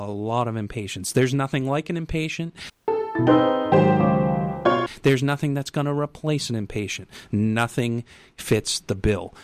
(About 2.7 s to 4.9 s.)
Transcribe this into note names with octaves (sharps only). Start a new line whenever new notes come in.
A4
B2 E4 A6
C4 D#4 G#4 B4 G5 C6 E6
G#2 D#3 F#3 G4 C5
C#2 C#5 D6
B2 F4 C#5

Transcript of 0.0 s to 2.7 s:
a lot of impatiens. There's nothing like an impatient.